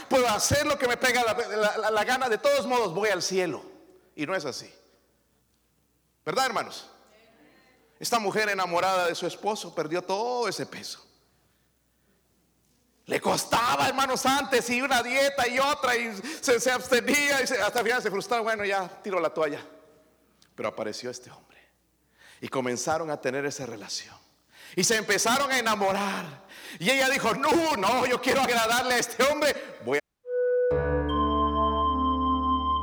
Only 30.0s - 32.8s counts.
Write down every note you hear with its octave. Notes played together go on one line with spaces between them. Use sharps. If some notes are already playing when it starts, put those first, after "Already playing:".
B4
D2
A3 C6
C4